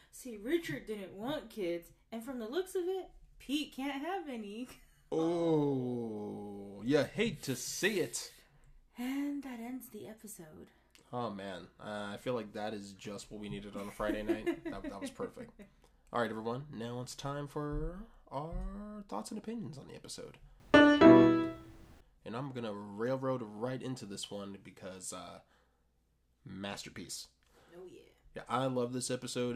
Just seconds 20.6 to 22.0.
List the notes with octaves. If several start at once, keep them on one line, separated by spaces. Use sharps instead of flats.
D4
B2 G3 E4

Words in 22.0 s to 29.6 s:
and I'm gonna railroad right into this one because uh, masterpiece. Oh yeah. Yeah, I love this episode.